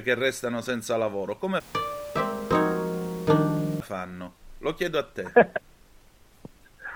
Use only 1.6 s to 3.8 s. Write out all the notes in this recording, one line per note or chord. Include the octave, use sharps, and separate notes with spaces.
D5
G3 G#3 C4 G4 A#4 E5
F3 C4 D#4 F#4 A#4 C#5
D#3 F3 G3 D4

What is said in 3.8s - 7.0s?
fanno? Lo chiedo a te.